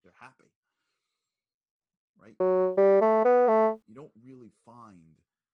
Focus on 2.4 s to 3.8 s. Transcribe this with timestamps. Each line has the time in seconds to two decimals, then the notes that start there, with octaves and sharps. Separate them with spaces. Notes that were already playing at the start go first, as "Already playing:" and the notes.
Already playing: F#3
2.78 G3
3.01 A3
3.25 B3
3.48 A3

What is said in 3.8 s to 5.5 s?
You don't really find,